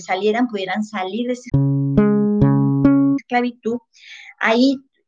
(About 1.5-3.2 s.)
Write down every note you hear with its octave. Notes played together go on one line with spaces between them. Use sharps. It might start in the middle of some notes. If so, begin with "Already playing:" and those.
C#3
G#3
C#3
C#4